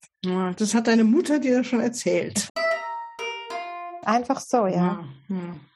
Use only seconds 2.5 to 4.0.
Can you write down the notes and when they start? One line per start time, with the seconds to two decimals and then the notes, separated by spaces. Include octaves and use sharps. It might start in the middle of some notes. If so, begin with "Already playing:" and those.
2.56 E5
2.71 A#5
3.19 A#4
3.50 F4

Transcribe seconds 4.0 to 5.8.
Einfach so, ja. ja